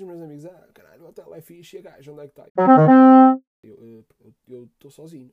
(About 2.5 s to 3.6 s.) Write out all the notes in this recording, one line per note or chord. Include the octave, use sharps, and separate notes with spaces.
F#3
C4
D#3
C4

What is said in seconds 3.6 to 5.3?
Eu estou sozinho.